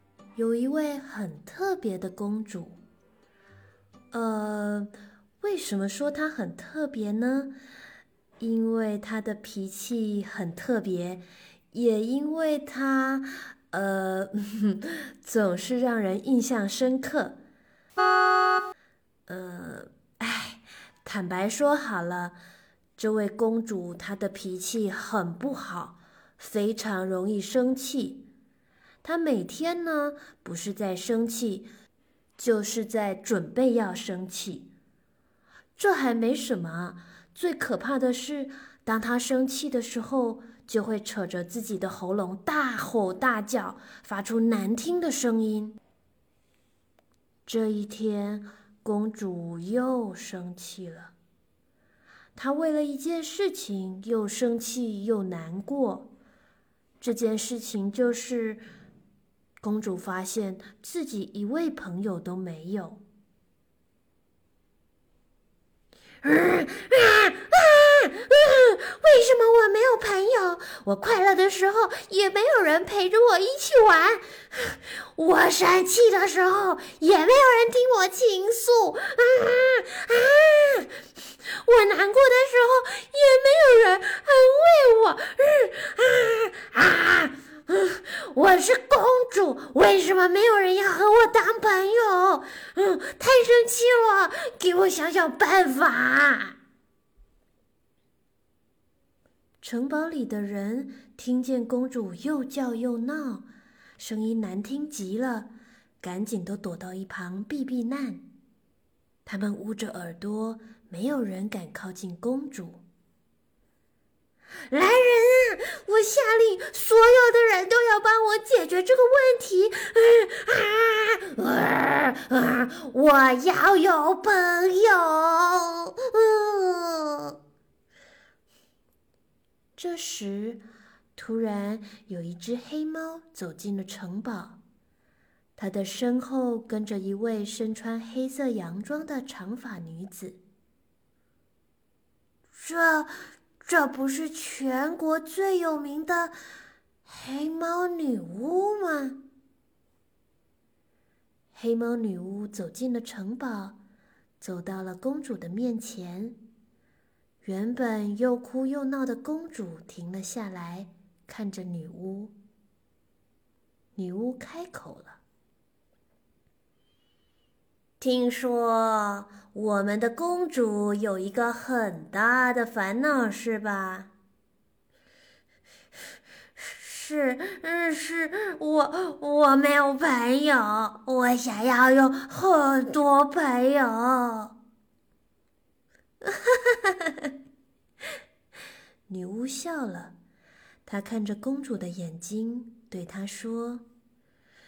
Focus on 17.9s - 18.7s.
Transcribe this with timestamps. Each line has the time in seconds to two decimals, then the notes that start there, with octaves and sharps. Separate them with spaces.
17.98 F#4 G#4 F#6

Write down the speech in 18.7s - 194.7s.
呃，哎，坦白说好了，这位公主她的脾气很不好，非常容易生气。他每天呢，不是在生气，就是在准备要生气。这还没什么，最可怕的是，当他生气的时候，就会扯着自己的喉咙大吼大叫，发出难听的声音。这一天，公主又生气了。她为了一件事情又生气又难过。这件事情就是。公主发现自己一位朋友都没有。啊啊啊！为什么我没有朋友？我快乐的时候也没有人陪着我一起玩，我生气的时候也没有人听我倾诉。啊啊！我难过的时候也没有人安慰我。啊啊！嗯我是公主，为什么没有人要和我当朋友？嗯，太生气了，给我想想办法。城堡里的人听见公主又叫又闹，声音难听极了，赶紧都躲到一旁避避难。他们捂着耳朵，没有人敢靠近公主。来人啊！我下令，所有的人都要帮我解决这个问题。啊啊啊！我要有朋友。嗯。这时，突然有一只黑猫走进了城堡，它的身后跟着一位身穿黑色洋装的长发女子。这。这不是全国最有名的黑猫女巫吗？黑猫女巫走进了城堡，走到了公主的面前。原本又哭又闹的公主停了下来，看着女巫。女巫开口了。听说我们的公主有一个很大的烦恼，是吧？是，嗯，是我我没有朋友，我想要有很多朋友。哈哈哈哈女巫笑了，她看着公主的眼睛，对她说